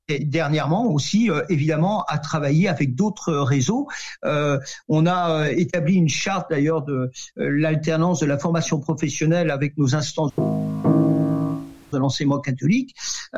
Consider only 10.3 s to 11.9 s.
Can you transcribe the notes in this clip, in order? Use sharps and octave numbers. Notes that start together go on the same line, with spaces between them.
G#1
A1 D#3